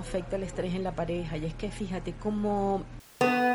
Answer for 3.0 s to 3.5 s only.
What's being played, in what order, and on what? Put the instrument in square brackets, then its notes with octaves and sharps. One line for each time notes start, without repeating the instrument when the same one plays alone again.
[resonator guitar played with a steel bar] B3